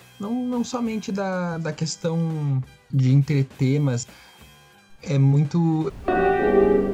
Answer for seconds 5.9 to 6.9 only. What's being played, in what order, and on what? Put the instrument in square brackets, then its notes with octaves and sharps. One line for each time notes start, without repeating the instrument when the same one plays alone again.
[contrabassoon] A#1 [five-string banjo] F#4 [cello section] G4
[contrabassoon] G1 [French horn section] C#4 E4 G#4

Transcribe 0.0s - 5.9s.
não, não somente da, da questão de entreter, mas é muito.